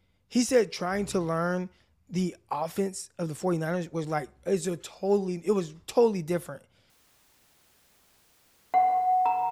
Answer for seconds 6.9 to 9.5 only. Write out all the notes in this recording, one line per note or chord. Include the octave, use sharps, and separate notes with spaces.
F#5
A#5